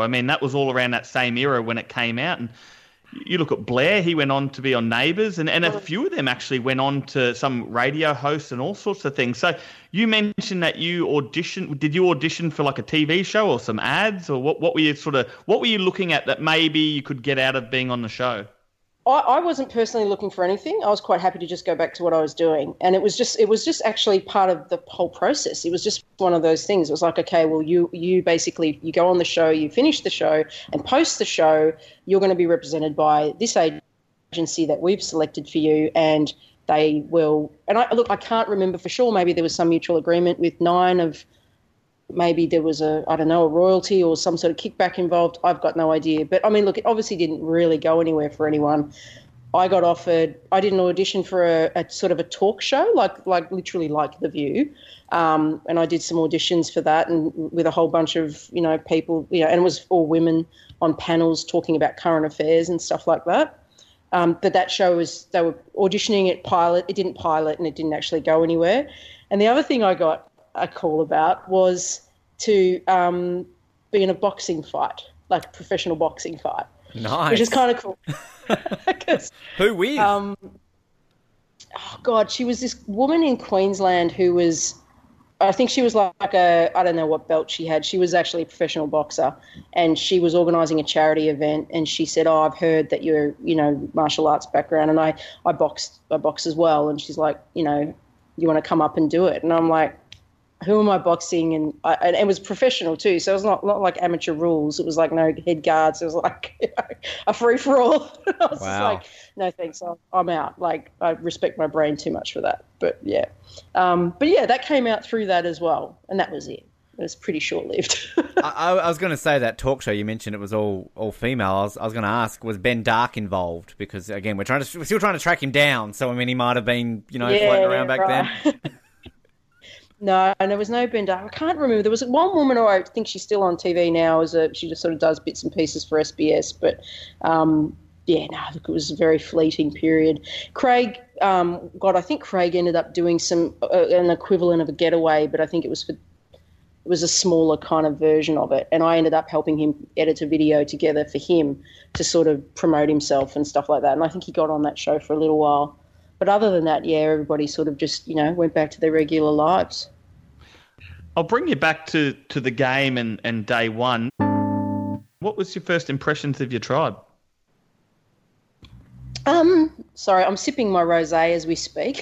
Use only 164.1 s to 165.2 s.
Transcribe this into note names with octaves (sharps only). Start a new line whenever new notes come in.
G#2 G#3 C4 D4 D5 A5